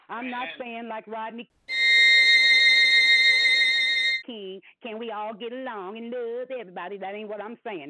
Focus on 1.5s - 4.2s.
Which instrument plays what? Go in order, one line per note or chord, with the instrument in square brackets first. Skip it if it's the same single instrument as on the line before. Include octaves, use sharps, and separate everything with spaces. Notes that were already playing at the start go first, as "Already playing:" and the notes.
[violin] A#6 C7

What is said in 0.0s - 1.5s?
I'm not saying like Rodney